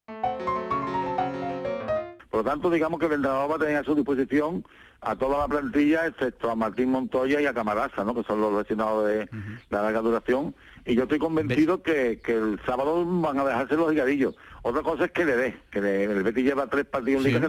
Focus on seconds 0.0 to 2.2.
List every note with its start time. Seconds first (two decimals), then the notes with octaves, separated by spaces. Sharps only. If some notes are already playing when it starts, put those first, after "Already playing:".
0.08 A3
0.23 C4 F#5
0.40 F#3
0.47 C6
0.56 A3
0.71 C#3 C#6
0.82 C6
0.87 F#3
0.94 A#5
1.02 C4 A5
1.18 C#3 F#5
1.34 F#3
1.42 F5
1.49 C4
1.65 A#3 C#5
1.80 A2
1.88 D#5
1.96 F4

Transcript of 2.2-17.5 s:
Por lo tanto, digamos que el entrenador va a tener a su disposición a toda la plantilla, excepto a Martín Montoya y a Camaraza, ¿no? Que son los lesionados de la larga duración y yo estoy convencido que, que, el sábado van a dejarse los higadillos. Otra cosa es que le dé, que el Betis lleva tres partidos en liga que